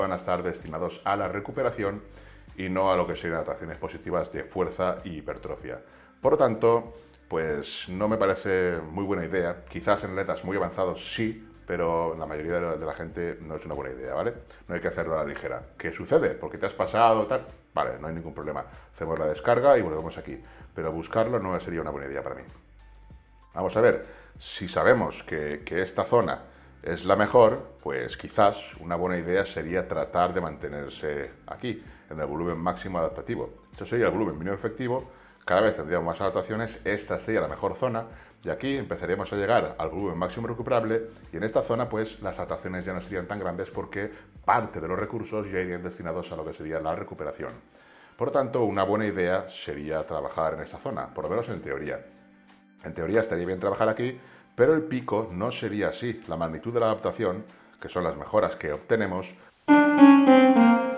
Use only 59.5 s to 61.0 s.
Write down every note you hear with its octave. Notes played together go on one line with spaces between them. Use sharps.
D4
C#4
C4
A#3